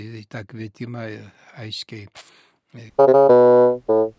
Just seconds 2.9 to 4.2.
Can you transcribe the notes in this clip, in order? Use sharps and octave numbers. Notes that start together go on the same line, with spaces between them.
C#3
C3
C#3
B2
A2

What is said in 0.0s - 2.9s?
tą kvietimą aiškiai